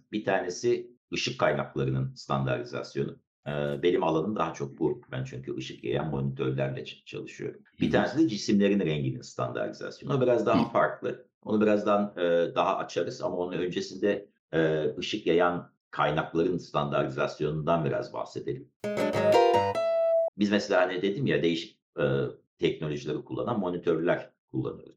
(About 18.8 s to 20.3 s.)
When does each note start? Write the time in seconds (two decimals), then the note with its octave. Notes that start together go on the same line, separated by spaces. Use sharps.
18.84 G#3
18.97 F#3 G#3 C4 D4
19.13 G#2 D#3 F#3 G#3
19.33 F4 G4 A#4 B4 F5
19.53 G2 B4 A#5
19.75 E5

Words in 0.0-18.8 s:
Bir tanesi ışık kaynaklarının standartizasyonu. Ee, benim alanım daha çok bu. Ben çünkü ışık yayan monitörlerle çalışıyorum. Bir tanesi de cisimlerin renginin standartizasyonu. O biraz daha farklı. Onu birazdan e, daha açarız ama onun öncesinde e, ışık yayan kaynakların standartizasyonundan biraz bahsedelim.